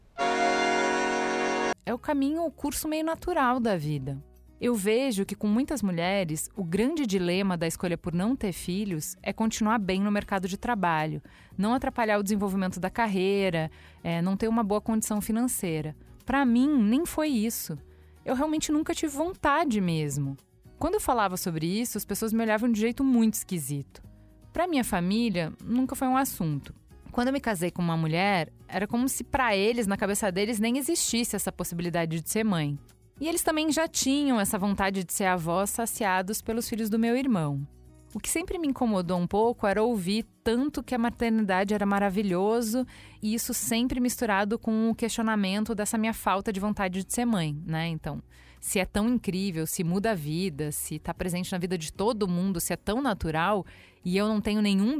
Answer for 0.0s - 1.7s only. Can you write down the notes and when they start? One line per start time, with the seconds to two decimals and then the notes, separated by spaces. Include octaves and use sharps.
0.18 C#3 F#3 A#3 D#4 C#5 F5
0.83 C#5 F5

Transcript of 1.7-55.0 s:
É o caminho, o curso meio natural da vida. Eu vejo que com muitas mulheres, o grande dilema da escolha por não ter filhos é continuar bem no mercado de trabalho, não atrapalhar o desenvolvimento da carreira, é, não ter uma boa condição financeira. Para mim, nem foi isso. Eu realmente nunca tive vontade mesmo. Quando eu falava sobre isso, as pessoas me olhavam de um jeito muito esquisito. Para minha família, nunca foi um assunto. Quando eu me casei com uma mulher, era como se para eles, na cabeça deles, nem existisse essa possibilidade de ser mãe. E eles também já tinham essa vontade de ser avós saciados pelos filhos do meu irmão. O que sempre me incomodou um pouco era ouvir tanto que a maternidade era maravilhoso e isso sempre misturado com o questionamento dessa minha falta de vontade de ser mãe, né? Então, se é tão incrível, se muda a vida, se está presente na vida de todo mundo, se é tão natural e eu não tenho nenhum